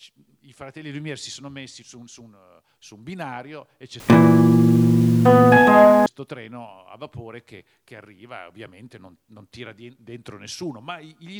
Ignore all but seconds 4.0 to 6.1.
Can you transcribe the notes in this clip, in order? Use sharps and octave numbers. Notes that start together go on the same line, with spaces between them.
A#2 E3
B3
G#5 A5
G#3